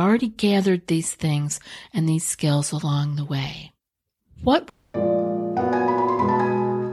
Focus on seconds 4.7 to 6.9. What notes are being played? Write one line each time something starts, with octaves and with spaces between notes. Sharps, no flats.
A#2 F3 G#3 D5
A#2 F#3 B3 F#5
G#5
B5
B5
C6
B2 G#3 B3 B5
A5
G#5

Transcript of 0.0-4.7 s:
already gathered these things and these skills along the way. What